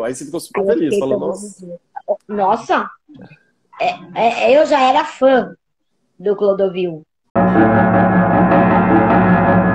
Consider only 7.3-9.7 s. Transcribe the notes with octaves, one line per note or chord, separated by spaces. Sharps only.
B1
A2
B1
B1
F3
B1
B1
B1
A2
B1
F3
B1